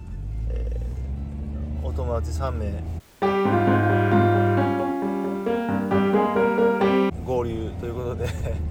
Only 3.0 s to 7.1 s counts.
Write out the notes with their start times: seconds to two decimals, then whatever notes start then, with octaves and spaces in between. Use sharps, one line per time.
3.22 G3 G4
3.45 G#2
3.52 F4
3.67 G#2
3.83 F4
3.90 G3
4.11 G#2 F4
4.35 G3
4.57 C#4
4.80 C#4
5.02 G3
5.24 G3
5.46 A#3
5.68 G2
5.91 G2 G3 G4
6.13 G#3 A#3 G#4
6.35 G3 A#3 A#4
6.58 G3 A#3 A#4
6.80 G3 C4 G4